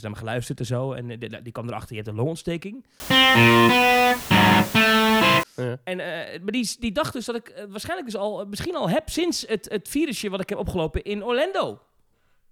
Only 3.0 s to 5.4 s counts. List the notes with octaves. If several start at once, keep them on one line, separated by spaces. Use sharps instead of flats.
C4
A#2
B3
G#2 F#3
A3
E4 C5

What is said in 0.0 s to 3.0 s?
naar me geluisterd en zo, en eh, die, die kwam erachter, je hebt een longontsteking.